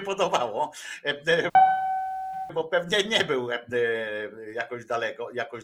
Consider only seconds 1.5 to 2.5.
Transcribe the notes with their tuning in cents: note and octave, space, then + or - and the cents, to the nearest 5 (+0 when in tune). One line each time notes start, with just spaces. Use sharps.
F#5 +45